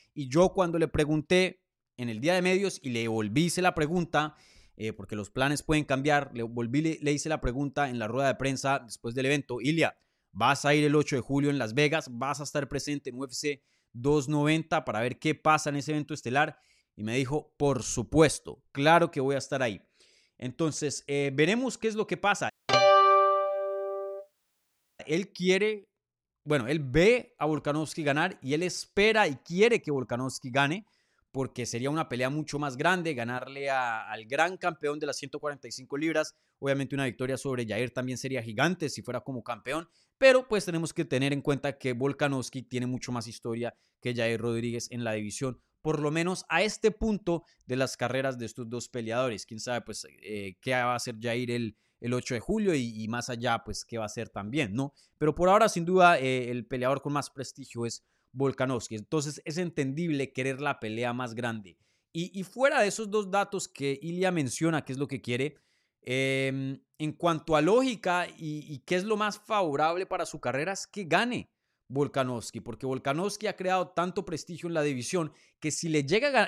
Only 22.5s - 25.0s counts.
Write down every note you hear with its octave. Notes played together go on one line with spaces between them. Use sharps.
G4 D5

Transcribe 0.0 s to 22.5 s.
Y yo cuando le pregunté en el día de medios y le volví la pregunta, eh, porque los planes pueden cambiar, le volví, le, hice la pregunta en la rueda de prensa después del evento, Ilia, vas a ir el 8 de julio en Las Vegas, vas a estar presente en UFC 290 para ver qué pasa en ese evento estelar. Y me dijo, por supuesto, claro que voy a estar ahí. Entonces, eh, veremos qué es lo que pasa.